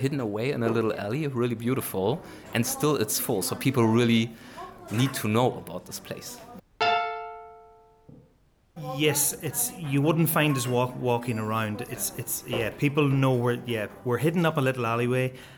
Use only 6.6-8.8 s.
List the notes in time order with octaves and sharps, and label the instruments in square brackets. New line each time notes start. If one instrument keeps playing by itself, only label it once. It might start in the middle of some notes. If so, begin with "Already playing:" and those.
[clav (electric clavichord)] A4 F5 A5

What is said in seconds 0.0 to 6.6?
hidden away in a little alley, really beautiful, and still it's full. So people really need to know about this place.